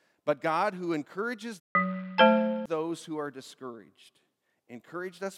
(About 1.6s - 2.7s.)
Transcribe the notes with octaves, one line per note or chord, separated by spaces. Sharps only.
F#3
A3 C5 A5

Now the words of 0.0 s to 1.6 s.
But God, who encourages